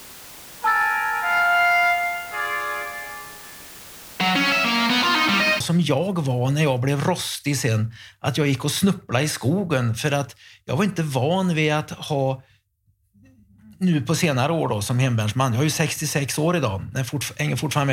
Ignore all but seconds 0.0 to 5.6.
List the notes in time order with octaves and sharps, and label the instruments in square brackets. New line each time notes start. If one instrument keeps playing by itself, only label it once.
[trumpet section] A#4 G#5 [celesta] A5 E6 A6
[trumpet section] B3 F5
F4 G#4 D5
[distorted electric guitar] F#3
C#4
E5
A#3
B3
F4
D#4
G3
D#5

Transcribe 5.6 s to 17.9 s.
som jag var när jag blev rostig sen, att jag gick och snubblade i skogen för att jag var inte van vid att ha nu på senare år då, som hemvärnsman. Jag är ju 66 år idag, jag hänger fortfarande